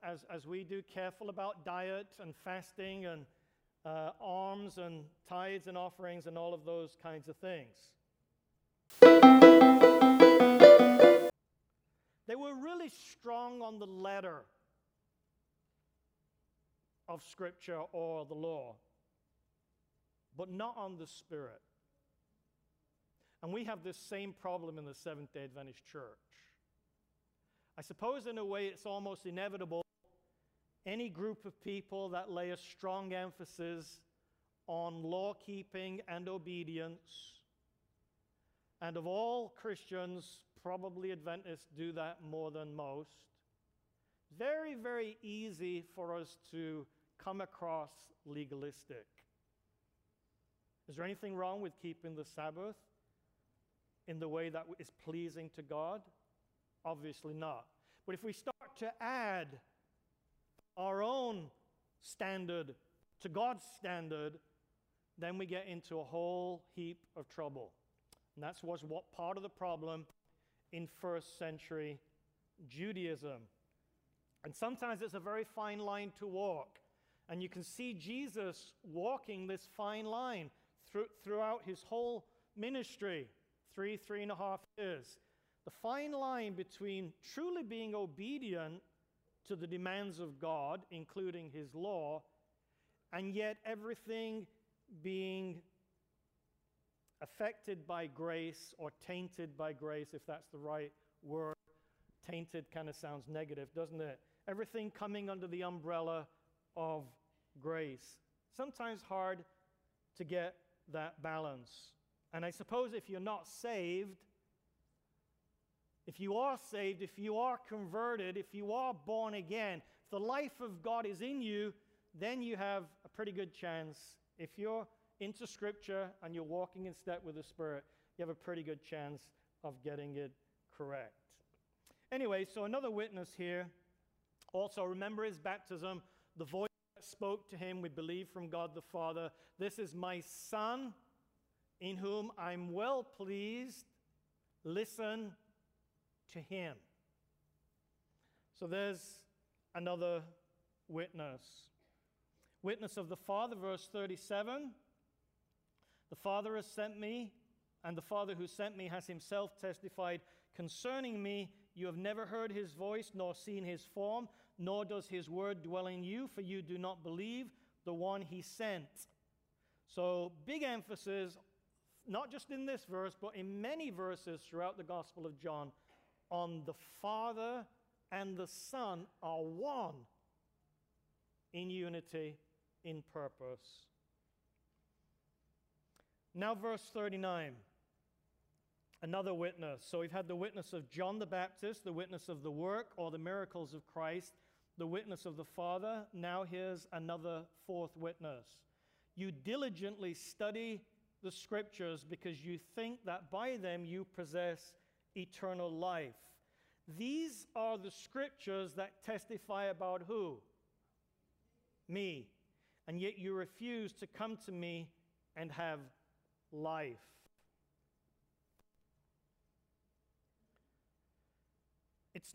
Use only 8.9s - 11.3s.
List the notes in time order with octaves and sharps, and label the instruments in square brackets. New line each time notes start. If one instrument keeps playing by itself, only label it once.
[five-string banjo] E4 B4
C4
E4 B4
C4
E4 B4
C4
E4 B4
B3
F4 B4 D5
B3
F4 B4 D5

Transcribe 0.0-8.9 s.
as, as we do, careful about diet and fasting and uh, alms and tithes and offerings and all of those kinds of things.